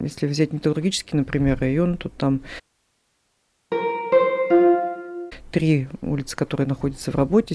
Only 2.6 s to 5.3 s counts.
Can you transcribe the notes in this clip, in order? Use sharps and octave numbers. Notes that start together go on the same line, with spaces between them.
A#4
C5
F4